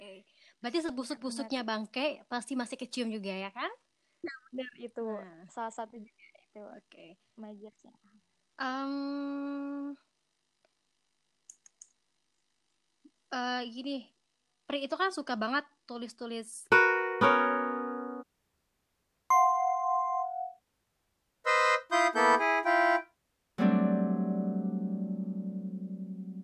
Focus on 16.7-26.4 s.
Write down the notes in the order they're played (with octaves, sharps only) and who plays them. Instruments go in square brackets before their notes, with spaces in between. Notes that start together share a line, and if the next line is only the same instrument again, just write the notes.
[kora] F#4 A#4 B4
B3 C#4 A#4 C#5
[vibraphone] F5 F#5 [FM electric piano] C6
[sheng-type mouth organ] B4 C5 D#5 C6 E6
E4 F4 C6 D#6 G6
A#3 B3 E4 A4 G6
E4 G#4
E4 F4 G5
[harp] F#3 G3 A3 C4 D4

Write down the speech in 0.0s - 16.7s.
Okay. Berarti sebusuk-busuknya bangke pasti masih kecium juga ya kan? Nah, benar itu nah. salah satu juga itu. Oke. Okay. Majornya. Um, uh, gini, Pri itu kan suka banget tulis-tulis.